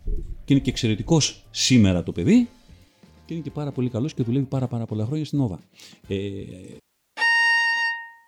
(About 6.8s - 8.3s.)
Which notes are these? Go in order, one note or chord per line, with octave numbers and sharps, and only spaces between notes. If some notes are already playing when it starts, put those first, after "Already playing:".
A#5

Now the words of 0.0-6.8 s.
και είναι και εξαιρετικός σήμερα το παιδί και είναι και πάρα πολύ καλός και δουλεύει πάρα, πάρα πολλά χρόνια στην Νόβα. Ε,